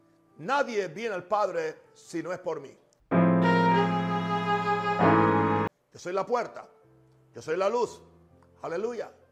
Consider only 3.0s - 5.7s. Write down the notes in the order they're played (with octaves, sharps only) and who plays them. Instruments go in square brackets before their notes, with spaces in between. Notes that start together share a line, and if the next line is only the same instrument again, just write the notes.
[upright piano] A2 F3 G#3 C4 E4
[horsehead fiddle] A#4
G#4
[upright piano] A1 G#2 E3 A3 C#4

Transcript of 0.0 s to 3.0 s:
Nadie viene al Padre si no es por mí.